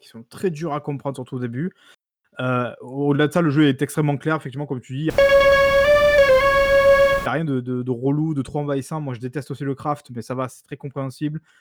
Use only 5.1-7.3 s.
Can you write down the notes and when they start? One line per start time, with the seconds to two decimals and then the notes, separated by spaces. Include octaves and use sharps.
5.18 C#5
5.29 C#5
5.40 C#5
5.52 C#5
5.84 D5
6.18 C#5
6.29 C5
6.40 C#5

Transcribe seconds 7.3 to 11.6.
a rien de, de, de, relou, de trop envahissant. Moi, je déteste aussi le craft, mais ça va, c'est très compréhensible.